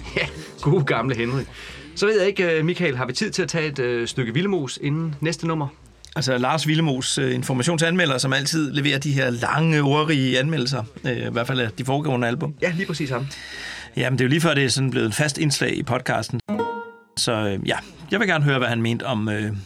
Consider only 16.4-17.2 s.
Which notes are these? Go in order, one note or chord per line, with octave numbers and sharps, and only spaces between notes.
G#3
B3
A#4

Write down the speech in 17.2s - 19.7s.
så ja, jeg vil gerne høre, hvad han mente om uh,